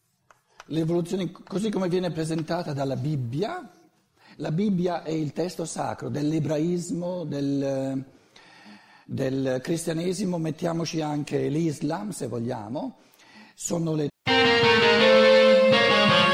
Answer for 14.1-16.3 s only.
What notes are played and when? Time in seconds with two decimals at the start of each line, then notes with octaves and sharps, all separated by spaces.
14.27 C4 A#4
14.45 A#3
14.63 A3
14.82 G#3
14.99 A3 C5
15.72 A#3 C#5
15.90 G#3
16.09 F3